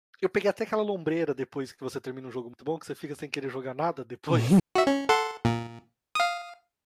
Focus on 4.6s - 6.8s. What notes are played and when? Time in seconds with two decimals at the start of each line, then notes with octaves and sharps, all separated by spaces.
4.75 F#4 E5
4.87 C#4
5.09 A4 F#5 C6
5.45 A#2
6.15 F5 D#6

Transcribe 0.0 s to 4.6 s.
Eu peguei até aquela lombreira depois que você termina um jogo muito bom, que você fica sem querer jogar nada depois,